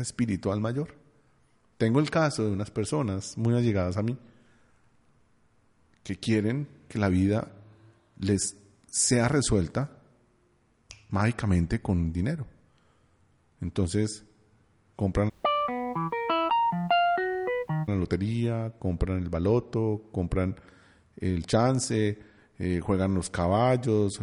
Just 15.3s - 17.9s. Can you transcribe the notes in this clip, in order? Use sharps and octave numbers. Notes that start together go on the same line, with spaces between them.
D5
B3
E3
A#4
E4
A#5
F3
F5
F#4
B4
D#3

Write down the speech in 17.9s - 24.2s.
la lotería, compran el baloto, compran el chance, eh, juegan los caballos,